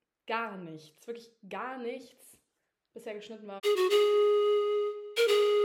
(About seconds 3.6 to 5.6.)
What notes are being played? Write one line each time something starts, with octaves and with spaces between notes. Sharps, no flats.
G#4
F#4
G#4
A#4
G#4